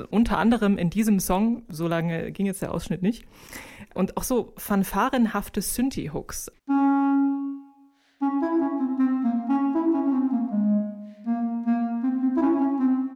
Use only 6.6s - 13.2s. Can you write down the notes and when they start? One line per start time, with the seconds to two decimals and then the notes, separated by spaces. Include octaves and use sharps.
6.70 C#4
8.22 C#4
8.42 E4
8.61 C#4
8.80 C4
8.99 C4
9.24 A#3
9.49 C#4
9.75 E4
9.94 C#4
10.07 C#4
10.13 C4
10.33 A#3
10.51 G#3
11.27 A#3
11.66 A#3
12.03 C4
12.22 C4
12.37 E4
12.42 C#4
12.60 C#4
12.80 C4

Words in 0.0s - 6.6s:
unter anderem in diesem Song. So lange ging jetzt der Ausschnitt nicht. Und auch so fanfarenhafte Synthi-Hooks.